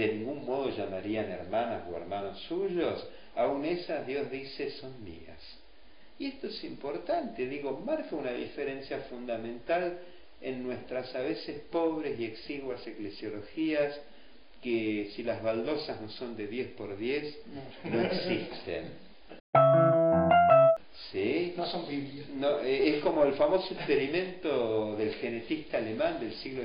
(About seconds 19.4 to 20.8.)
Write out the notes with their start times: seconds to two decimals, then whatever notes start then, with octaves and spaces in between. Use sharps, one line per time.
19.55 C#3 E5
19.74 E3
19.93 E3
20.12 F2
20.31 F2 F5
20.50 C#3 E5